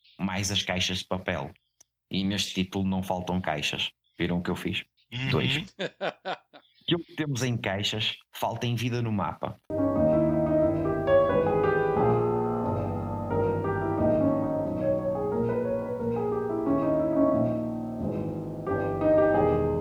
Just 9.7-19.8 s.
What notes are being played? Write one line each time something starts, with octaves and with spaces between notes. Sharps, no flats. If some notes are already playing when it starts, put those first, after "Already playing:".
Already playing: G1 G2 E3 D#4 G4
C#4
D#2 D#3 D#4
E4
D#4
D#4
G1 G2 D#3 E4
G4
C#5
G#1 G#2 E3 B4
G#4
G4
A#1 A#2 G#4
G1 G2 E3
G#1 G2 E3 A#4
G4
E4
A#1 G#2 D#3 D#4
C#4
D#4
B1 B2 D#4
C#5
C#5
G#4
A#1 A#2 A#4
B4
C#5
B4
A#1 A#2 A#4
G#4
G4
E4
D#2 D#3 C#4
E4
D#4
E4
D#4
C#4
A#1 A#2 D#4
G#1 G#2 E3
G1 G2 E3 G4
D#4
G4
E1 E2 D#3 G#4